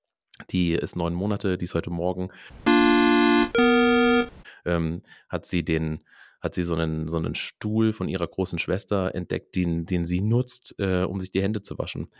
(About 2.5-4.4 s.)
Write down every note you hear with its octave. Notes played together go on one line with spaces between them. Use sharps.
A#3 D4 F4
B3 A#4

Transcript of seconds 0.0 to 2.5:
die ist neun Monate, die ist heute Morgen,